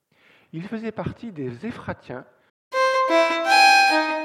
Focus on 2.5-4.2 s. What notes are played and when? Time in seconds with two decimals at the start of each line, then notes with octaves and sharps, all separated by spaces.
2.73 C5
3.09 E4
3.46 G5 G#5
3.92 D#4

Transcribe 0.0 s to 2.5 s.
Il faisait partie des Éphratiens